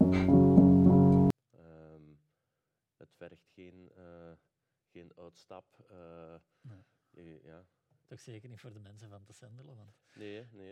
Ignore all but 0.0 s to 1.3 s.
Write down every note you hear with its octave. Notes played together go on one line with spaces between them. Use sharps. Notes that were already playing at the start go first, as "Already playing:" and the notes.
F#2
C#3 F#3
F#2
C#3 F#3